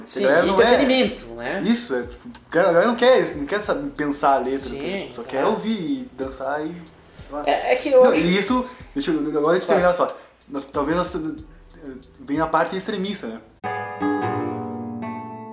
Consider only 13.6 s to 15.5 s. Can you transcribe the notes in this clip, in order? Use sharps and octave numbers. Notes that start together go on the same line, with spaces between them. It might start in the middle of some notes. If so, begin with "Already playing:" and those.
B3 G#4 D5 F5
G2 G#4
A#2 A#3 B3
A3